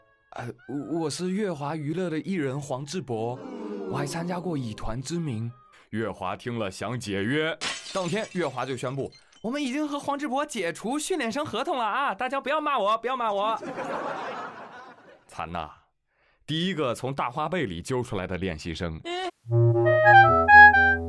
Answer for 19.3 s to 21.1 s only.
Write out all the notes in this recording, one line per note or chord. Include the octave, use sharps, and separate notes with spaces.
A#2
A#2
D#5
A#2
G#5
G5
E2 E5
E2 G#5
E2 G5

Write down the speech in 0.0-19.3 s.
呃，我是乐华娱乐的艺人黄志博，我还参加过以团之名。乐华听了想解约，当天乐华就宣布，我们已经和黄志博解除训练生合同了啊！大家不要骂我，不要骂我。惨呐，第一个从大花被里揪出来的练习生。